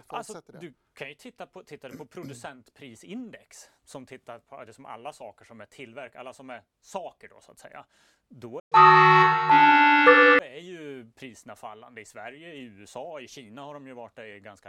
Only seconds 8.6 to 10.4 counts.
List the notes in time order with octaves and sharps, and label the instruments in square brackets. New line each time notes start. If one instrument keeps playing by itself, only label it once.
[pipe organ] D#3 F#4 E6 [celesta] A5 D#6
[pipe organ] C#4 D4 [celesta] A5
[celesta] B4 D6 A6